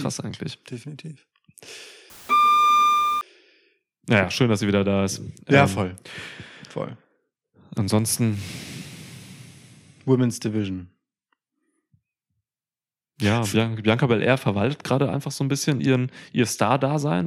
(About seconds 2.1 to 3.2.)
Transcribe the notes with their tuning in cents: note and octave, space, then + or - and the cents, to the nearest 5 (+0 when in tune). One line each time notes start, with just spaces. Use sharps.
D6 +35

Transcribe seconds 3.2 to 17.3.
Naja, schön, dass sie wieder da ist. Ja, Ähm, voll. Voll. Ansonsten, Women's Division. ja, Bian Bianca Belair verwaltet gerade einfach so ein bisschen ihren, ihr Star-Dasein.